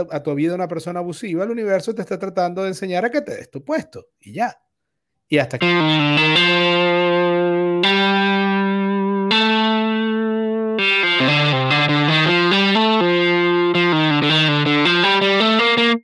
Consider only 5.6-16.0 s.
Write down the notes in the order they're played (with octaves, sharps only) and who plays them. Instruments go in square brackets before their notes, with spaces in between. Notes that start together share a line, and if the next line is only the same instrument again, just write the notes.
[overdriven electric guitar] F3
D#3
D3
D#3
F3
G3
A3
G3
F3
C3
D3
C3
D3
D3
D#3
F3
G3
A3
F3
F3
D#3
D3
D3
D#3
D3
D3
F3
G3
G3
A3
A#3
A#3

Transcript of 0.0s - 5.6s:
a tu vida una persona abusiva, el universo te está tratando de enseñar a que te des tu puesto y ya. Y hasta